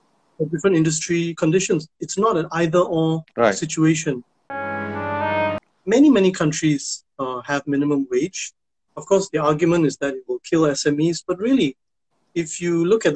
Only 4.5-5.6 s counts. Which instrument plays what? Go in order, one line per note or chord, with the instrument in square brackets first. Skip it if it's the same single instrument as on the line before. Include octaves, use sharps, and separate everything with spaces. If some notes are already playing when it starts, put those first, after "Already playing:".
Already playing: [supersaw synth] G2 E3 G#3 [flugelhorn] C#4
[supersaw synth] G2 D3 F3 [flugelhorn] D4
[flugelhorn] D#4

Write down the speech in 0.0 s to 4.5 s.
for different industry conditions. It's not an either or right. situation.